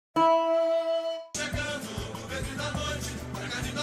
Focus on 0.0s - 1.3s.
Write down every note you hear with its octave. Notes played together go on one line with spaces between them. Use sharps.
E4 E5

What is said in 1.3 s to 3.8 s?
chegando no verde da noite, pra carne da